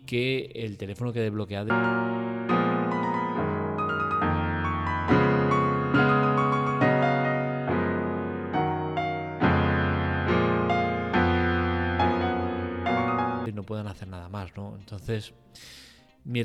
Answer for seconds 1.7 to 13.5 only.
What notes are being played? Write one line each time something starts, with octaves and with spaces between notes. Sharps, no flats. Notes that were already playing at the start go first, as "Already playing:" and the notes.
Already playing: A#2 F#3 A#3 F6
F6
A#2 F3 G#3 B3 D#6
B5
A#5
B5
F#2 D#3 G#3
D#6
F6
D#6
D#6
F2 D#3 A#3
C#6
B5
C#3 F3 G#3 B3 B5
C#6
C#3 G#3 B3 F6
D#6
D#6
C#6
C#6
C#6
C#3 F#3 B3 D#5
F5
D#5
F#2 F3 G#3 B3
F#2 D#3 F#3 F#5
F5
F2 C#3 F3 G#3 B3
A#2 F3 G#3
F5
F2 F3 B3
F#2 F3 B3 G#5
F#5
A#2 F#3 B3 F5
C#6
D#6
G#5